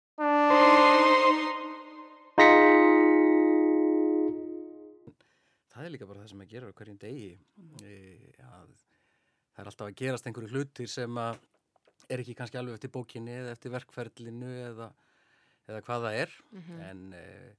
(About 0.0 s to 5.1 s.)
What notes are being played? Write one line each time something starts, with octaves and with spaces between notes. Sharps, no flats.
D4
D#4 C5 C6
D#4 F4 G#4 A#6 B6 C#7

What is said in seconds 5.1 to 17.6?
en það er líka bara það sem maður gerir á hverjum degi mm. að það er alltaf að gerast einhverju hlutir sem að er ekki kannski alveg eftir bókinni eða eftir verkferðlinu eða, eða hvað það er mm -hmm. en